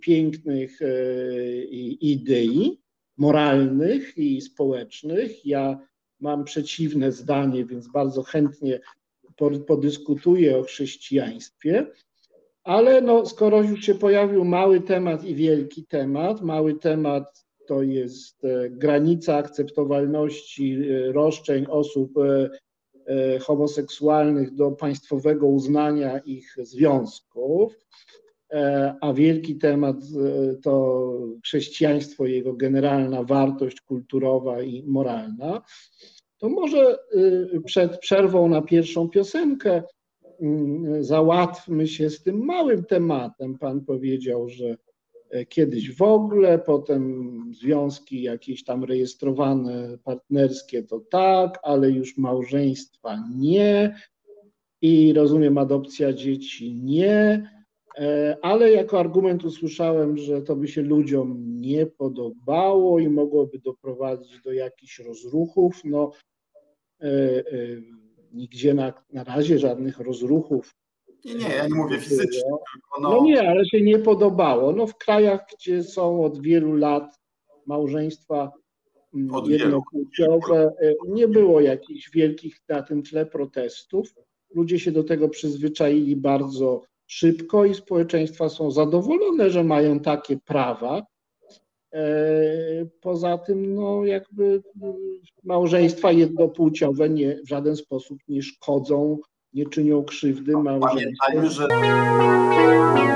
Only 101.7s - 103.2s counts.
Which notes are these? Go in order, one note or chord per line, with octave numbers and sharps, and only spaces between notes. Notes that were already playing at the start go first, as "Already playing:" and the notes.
Already playing: B2 A#4
G#4
B2 F#4
F#4
E4
A#2 C#4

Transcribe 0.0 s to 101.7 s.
pięknych e, i idei moralnych i społecznych. Ja mam przeciwne zdanie, więc bardzo chętnie podyskutuję o chrześcijaństwie. Ale no, skoro już się pojawił mały temat i wielki temat, mały temat to jest granica akceptowalności roszczeń osób homoseksualnych do państwowego uznania ich związków, e, a wielki temat e, to chrześcijaństwo, jego generalna wartość kulturowa i moralna, to może przed przerwą na pierwszą piosenkę mm, załatwmy się z tym małym tematem. Pan powiedział, że E, kiedyś w ogóle, potem związki jakieś tam rejestrowane, partnerskie to tak, ale już małżeństwa nie i rozumiem adopcja dzieci nie, e, ale jako argument usłyszałem, że to by się ludziom nie podobało i mogłoby doprowadzić do jakichś rozruchów. No, e, nigdzie na, na razie żadnych rozruchów nie, nie, ja nie mówię fizycznie, tylko no... no nie, ale się nie podobało. No w krajach, gdzie są od wielu lat małżeństwa mm, od jednopłciowe, e, nie było jakichś wielkich na tym tle protestów. Ludzie się do tego przyzwyczaili bardzo szybko i społeczeństwa są zadowolone, że mają takie prawa. E, poza tym, no jakby mm, małżeństwa jednopłciowe nie, w żaden sposób nie szkodzą nie czynią krzywdy no, małżeństwu. Pamiętajmy, że